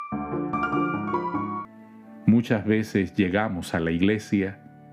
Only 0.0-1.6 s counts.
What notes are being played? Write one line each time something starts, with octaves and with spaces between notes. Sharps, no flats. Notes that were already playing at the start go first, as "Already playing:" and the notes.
Already playing: D6
D2
D3 F3
D2 D6
F6
D3 F3 D6
G#2
C#6
F3 B5
G#2 C#6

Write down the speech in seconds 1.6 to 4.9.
Muchas veces llegamos a la iglesia